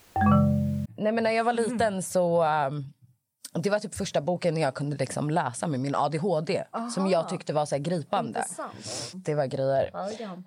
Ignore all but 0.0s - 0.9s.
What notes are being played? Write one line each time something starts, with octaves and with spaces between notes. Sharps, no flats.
F#2
G#3
C#3
E3